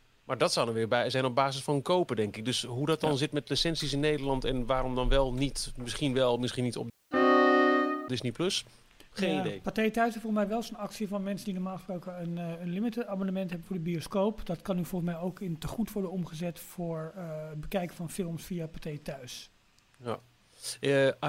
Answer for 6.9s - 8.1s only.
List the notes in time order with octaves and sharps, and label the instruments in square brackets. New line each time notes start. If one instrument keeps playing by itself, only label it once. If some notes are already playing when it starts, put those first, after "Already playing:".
[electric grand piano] C4 [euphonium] D4 [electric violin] F#4 [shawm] D#5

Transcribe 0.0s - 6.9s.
Maar dat zou dan weer bij zijn op basis van kopen, denk ik. Dus hoe dat dan Ja. zit met licenties in Nederland en waarom dan wel niet, misschien wel, misschien niet op